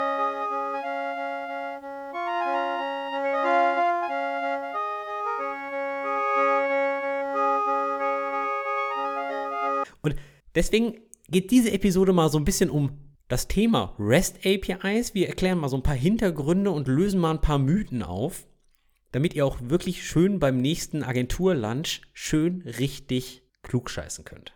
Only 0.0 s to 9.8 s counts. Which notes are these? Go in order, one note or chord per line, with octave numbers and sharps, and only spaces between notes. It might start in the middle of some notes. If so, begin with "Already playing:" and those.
Already playing: C#4 D#5
G#4
C#4
G#5
C#4 F5
C#4
C#4
C#4
F4 C#6
A#5
G#5
C#4
A#5
C#4
C#4
C#5
D#5
F4 F5
F4
G#5
C#4 F5
C#4
F5
G#4 D#5
G#4
A#4
C#4 C#5
C#4
G#4
C#4
C#4
C#4
G#4
C#4
G#4 C#5
G#4
G#4
C#6
A#5
C#4
G#5
F5
G#4 D#5
F5
C#4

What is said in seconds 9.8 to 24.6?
Und deswegen geht diese Episode mal so ein bisschen um das Thema REST APIs. Wir erklären mal so ein paar Hintergründe und lösen mal ein paar Mythen auf, damit ihr auch wirklich schön beim nächsten Agenturlunch schön richtig klugscheißen könnt.